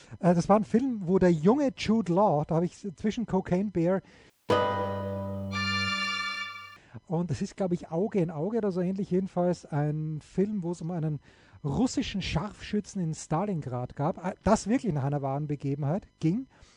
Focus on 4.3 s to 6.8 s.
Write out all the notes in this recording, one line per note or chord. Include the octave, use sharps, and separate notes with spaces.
G2 B4 D#5
D6 F6 A6